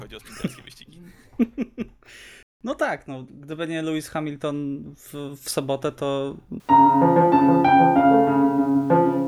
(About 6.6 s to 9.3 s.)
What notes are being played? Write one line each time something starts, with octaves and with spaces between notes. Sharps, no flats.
C#3 A#5
C#3
F3
F3
C#3 A5
F3
C#3 G5
F3
C#3 F5
A3
C#3
C#3
C#3
C#3
F3
C#3